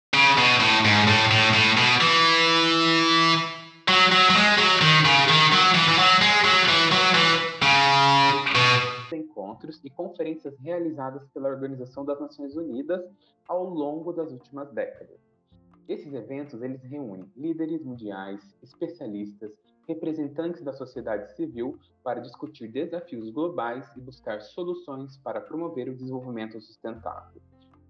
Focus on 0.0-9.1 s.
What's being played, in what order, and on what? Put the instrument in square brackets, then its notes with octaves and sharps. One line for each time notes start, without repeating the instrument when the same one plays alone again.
[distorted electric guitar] C#3
B2
A2
G#2
A2
A2
A2
B2
E3
F#3
F#3
F#3
G#3
F#3
D#3
C#3
D#3
F#3
E3
E3
F#3
G#3
F#3
E3
F#3
E3
C#3
B2